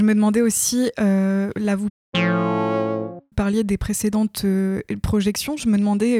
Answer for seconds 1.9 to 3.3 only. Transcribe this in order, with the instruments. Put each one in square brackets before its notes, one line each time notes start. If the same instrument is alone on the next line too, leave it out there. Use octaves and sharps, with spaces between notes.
[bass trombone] A2 [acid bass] F3 [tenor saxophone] C#4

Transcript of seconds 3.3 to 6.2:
parliez des précédentes euh, projections, je me demandais